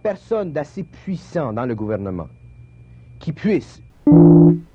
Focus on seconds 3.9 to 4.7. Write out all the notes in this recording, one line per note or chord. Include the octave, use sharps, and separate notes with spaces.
E3 D4 F4